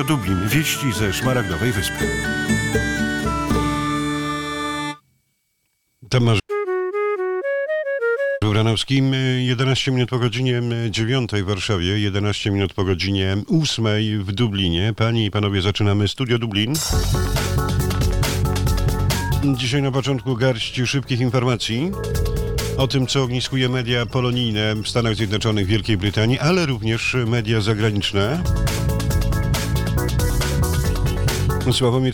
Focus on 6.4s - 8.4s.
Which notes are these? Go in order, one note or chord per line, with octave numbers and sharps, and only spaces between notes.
G#4
F#4
G#4
F#4
C#5
D#5
C#5
A#4
C#5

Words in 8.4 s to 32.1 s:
Uranowski, 11 minut po godzinie 9 w Warszawie, 11 minut po godzinie 8 w Dublinie. Panie i panowie, zaczynamy Studio Dublin. Dzisiaj na początku garść szybkich informacji o tym, co ogniskuje media polonijne w Stanach Zjednoczonych, Wielkiej Brytanii, ale również media zagraniczne. Sławomir